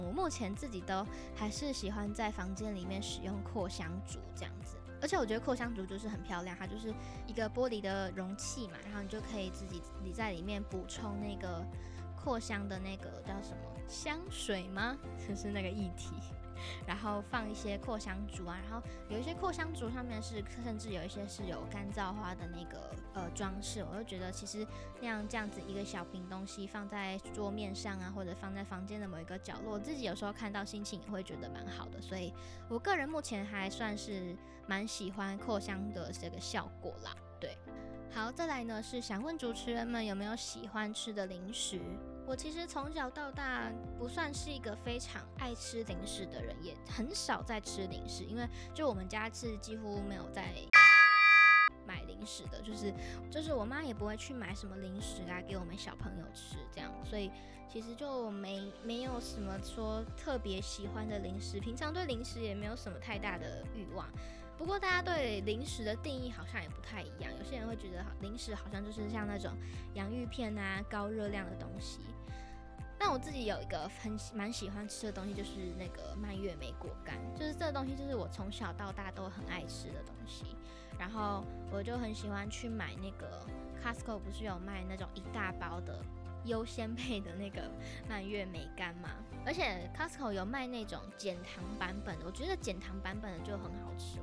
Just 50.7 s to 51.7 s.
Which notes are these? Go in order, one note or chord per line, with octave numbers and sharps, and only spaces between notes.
D#6 G#6 B6 D7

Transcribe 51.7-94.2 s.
买零食的，就是就是我妈也不会去买什么零食来给我们小朋友吃，这样，所以其实就没没有什么说特别喜欢的零食，平常对零食也没有什么太大的欲望。不过大家对零食的定义好像也不太一样，有些人会觉得零食好像就是像那种洋芋片啊，高热量的东西。但我自己有一个很蛮喜欢吃的东西，就是那个蔓越莓果干，就是这个东西就是我从小到大都很爱吃的东西。然后我就很喜欢去买那个 Costco 不是有卖那种一大包的 优先配的那个蔓越莓干嘛？而且 Costco 有卖那种减糖版本的，我觉得减糖版本的就很好吃。